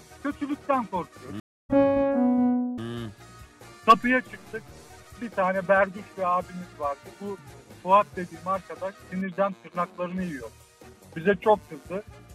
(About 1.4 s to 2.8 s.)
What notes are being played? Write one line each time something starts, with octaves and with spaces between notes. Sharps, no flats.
C#4
B3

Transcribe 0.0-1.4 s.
kötülükten korkuyoruz.